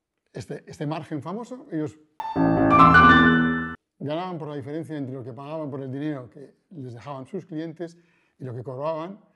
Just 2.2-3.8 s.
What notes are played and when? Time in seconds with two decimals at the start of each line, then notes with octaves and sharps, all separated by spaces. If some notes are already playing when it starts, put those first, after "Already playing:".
Already playing: A5
2.36 A1
2.57 A1
2.71 D6
2.79 E1 C6 E6
2.94 D6 F#6
3.02 E2
3.09 F#6 A6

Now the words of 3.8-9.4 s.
ganaban por la diferencia entre lo que pagaban por el dinero que les dejaban sus clientes y lo que cobraban